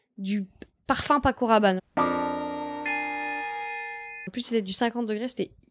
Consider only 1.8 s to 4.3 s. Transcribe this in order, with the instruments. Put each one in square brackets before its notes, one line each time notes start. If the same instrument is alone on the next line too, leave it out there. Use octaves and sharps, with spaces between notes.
[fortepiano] F2 D6 [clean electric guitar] D4 [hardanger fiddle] A#4
[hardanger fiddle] A#4 G#5 [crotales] A6 C7 D#7